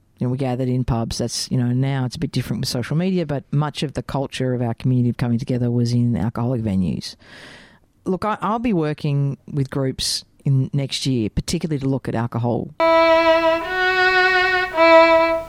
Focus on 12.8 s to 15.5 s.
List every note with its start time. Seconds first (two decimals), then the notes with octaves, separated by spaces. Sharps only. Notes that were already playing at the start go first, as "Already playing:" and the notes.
Already playing: E4
13.67 F#4
14.75 E4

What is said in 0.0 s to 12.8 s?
You know, we gathered in pubs. That's you know now it's a bit different with social media, but much of the culture of our community of coming together was in alcoholic venues. Look, I, I'll be working with groups in next year, particularly to look at alcohol